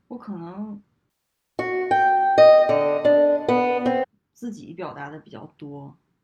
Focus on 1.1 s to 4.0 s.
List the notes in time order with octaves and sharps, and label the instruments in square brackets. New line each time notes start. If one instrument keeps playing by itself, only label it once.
[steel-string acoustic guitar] F#4
G5
D#5
D3
D4
B3
C4